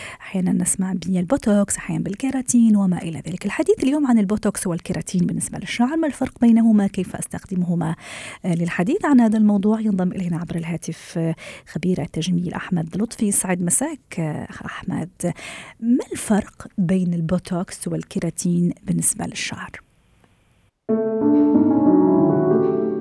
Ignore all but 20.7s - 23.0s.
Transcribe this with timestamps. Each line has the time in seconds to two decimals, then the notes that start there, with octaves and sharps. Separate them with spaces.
20.89 A3
21.21 A3 D4
21.54 G#2
21.70 C#4
21.78 D4
21.86 F#3 D#4
22.07 E4
22.18 D#3
22.29 F#4
22.50 A3 G4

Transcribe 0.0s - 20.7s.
أحيانا نسمع بالبوتوكس أحيانا بالكيراتين وما إلى ذلك. الحديث اليوم عن البوتوكس والكيراتين بالنسبة للشعر ما الفرق بينهما؟ كيف أستخدمهما؟ للحديث عن هذا الموضوع ينضم إلينا عبر الهاتف خبير التجميل أحمد لطفي. سعد مساك أحمد. ما الفرق بين البوتوكس والكيراتين بالنسبة للشعر؟